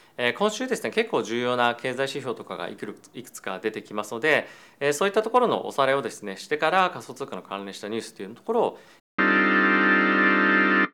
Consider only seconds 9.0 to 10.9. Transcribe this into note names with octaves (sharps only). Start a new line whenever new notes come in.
G3 C4 D4 D#4 F4 A4